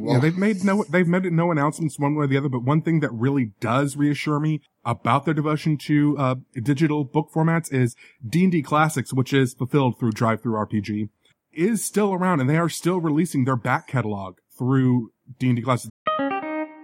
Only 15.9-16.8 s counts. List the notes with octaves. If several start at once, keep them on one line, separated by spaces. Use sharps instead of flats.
D#5
C#4
G4
D#4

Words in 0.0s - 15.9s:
Well, yeah, they've made no, they've made no announcements one way or the other, but one thing that really does reassure me about their devotion to, uh, digital book formats is D&D Classics, which is fulfilled through DriveThru RPG, is still around and they are still releasing their back catalog through D&D Classics.